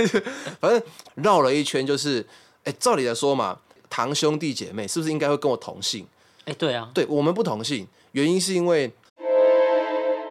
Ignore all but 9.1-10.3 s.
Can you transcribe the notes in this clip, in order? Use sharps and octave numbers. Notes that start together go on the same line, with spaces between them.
D#4 E4 A4 C5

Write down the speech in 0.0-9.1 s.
反正绕了一圈，就是哎，照理来说嘛，堂兄弟姐妹是不是应该会跟我同姓？哎，对啊，对我们不同姓，原因是因为